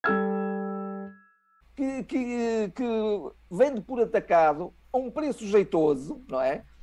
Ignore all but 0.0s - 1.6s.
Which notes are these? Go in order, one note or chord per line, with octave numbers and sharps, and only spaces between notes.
G3 A4 E6 G#6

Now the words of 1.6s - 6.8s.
que, que, que vende por atacado a um preço jeitoso, não é?